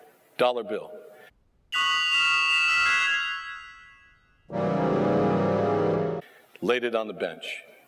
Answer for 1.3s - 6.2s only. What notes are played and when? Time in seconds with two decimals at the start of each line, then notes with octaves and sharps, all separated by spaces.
1.72 C#6 D#6 F#6 B6 F7 F#7
2.12 D#6 F6 B6 E7 F7
2.48 B6 E7 F7
2.68 E6 F6 B6
2.85 F#6 G#6 B6 C7
4.51 G#2 C#3 E3 F#3 G3 A#3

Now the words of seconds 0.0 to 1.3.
dollar bill,